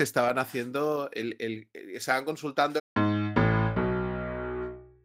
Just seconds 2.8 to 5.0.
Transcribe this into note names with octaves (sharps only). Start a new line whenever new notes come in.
G#2
A1 A2
B1 B2